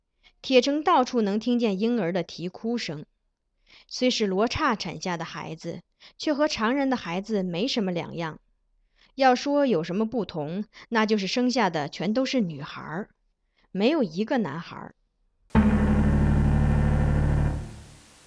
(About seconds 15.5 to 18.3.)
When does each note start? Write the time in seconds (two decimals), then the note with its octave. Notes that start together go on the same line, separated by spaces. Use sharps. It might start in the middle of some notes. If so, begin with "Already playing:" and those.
15.55 D1 D2 G#3 A3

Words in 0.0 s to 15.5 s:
铁城到处能听见婴儿的啼哭声。虽是罗刹产下的孩子，却和常人的孩子没什么两样。要说有什么不同，那就是生下的全都是女孩，没有一个男孩。